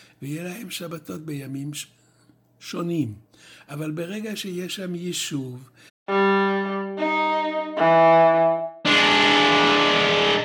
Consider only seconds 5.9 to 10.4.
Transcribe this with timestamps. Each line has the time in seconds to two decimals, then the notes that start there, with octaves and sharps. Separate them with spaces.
6.09 G3
6.98 D#4
7.77 E3
8.85 G#3 D4